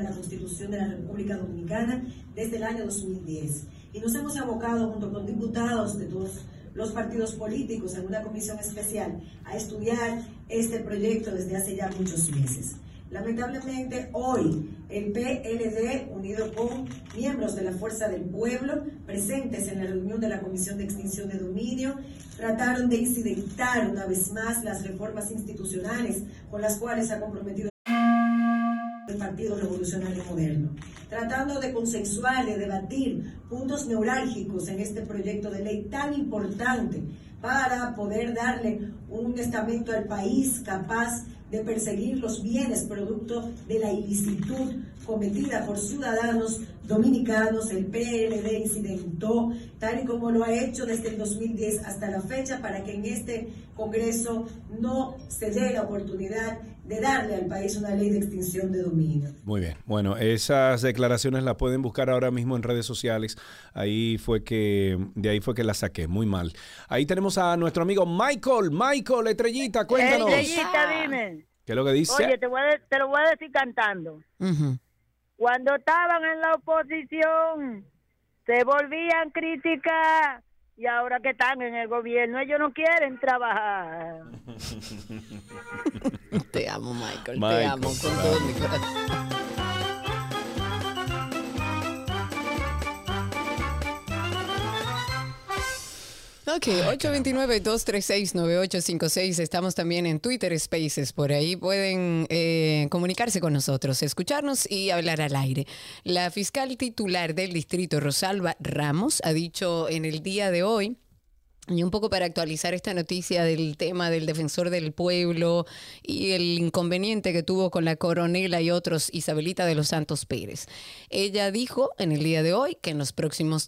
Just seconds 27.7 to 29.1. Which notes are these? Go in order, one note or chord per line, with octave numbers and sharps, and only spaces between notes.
A#3